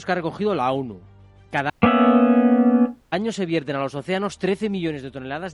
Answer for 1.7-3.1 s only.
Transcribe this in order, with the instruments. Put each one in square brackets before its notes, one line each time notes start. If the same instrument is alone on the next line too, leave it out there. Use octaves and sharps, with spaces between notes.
[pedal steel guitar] A#3 B3 C#4 E5 F#5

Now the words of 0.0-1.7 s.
que ha recogido la ONU. Cada